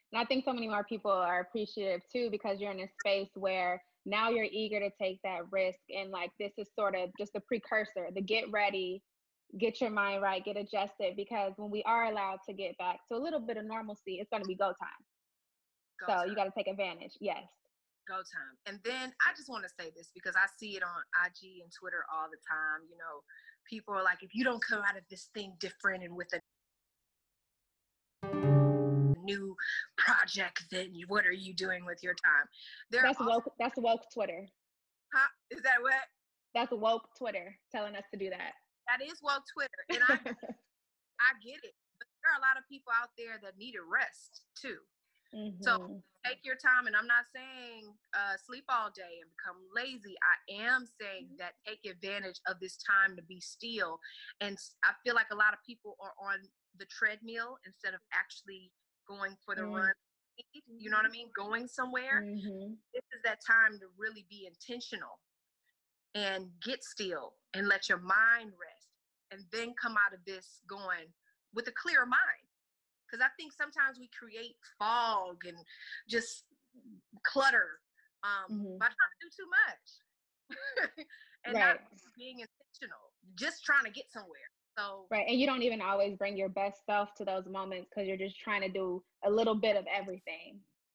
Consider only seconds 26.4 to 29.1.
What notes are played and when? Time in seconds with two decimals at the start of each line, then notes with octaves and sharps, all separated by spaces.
28.23 G3
28.33 D4
28.43 C#3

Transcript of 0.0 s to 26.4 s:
And i think so many more people are appreciative too because you're in a space where now you're eager to take that risk and like this is sort of just the precursor the get ready get your mind right get adjusted because when we are allowed to get back to a little bit of normalcy it's going to be go time. Go so time. you got to take advantage. Yes go time. And then I just want to say this because I see it on IG and Twitter all the time. You know, people are like, if you don't come out of this thing different and with a